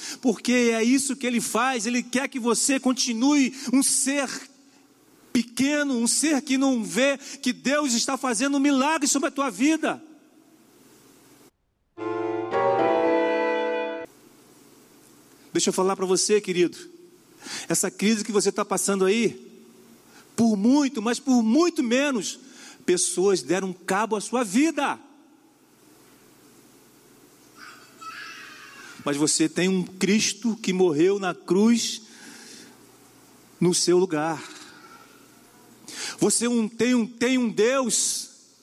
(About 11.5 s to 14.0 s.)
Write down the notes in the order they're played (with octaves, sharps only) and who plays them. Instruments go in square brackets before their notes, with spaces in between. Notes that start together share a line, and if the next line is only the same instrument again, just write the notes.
[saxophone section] A2 F4
[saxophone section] B2 [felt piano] G4 A#4 C#5
[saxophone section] A3 D4 B4 [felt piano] E4